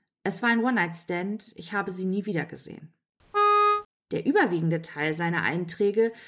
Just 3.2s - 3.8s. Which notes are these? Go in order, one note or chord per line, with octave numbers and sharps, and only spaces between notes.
G#4